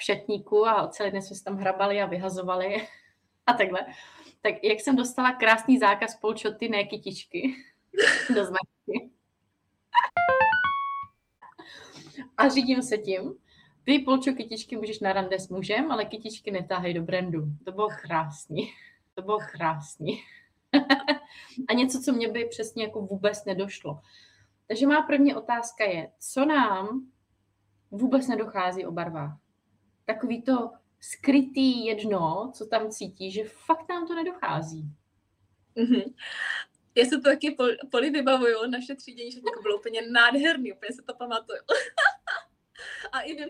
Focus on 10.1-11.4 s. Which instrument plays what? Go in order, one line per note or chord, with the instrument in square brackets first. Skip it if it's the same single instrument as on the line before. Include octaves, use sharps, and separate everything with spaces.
[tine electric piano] F5
C5
A5
F#6
C#6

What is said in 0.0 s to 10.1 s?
šatníku a celý den jsme se tam hrabali a vyhazovali a takhle, tak jak jsem dostala krásný zákaz polčoty, ne kytičky do značky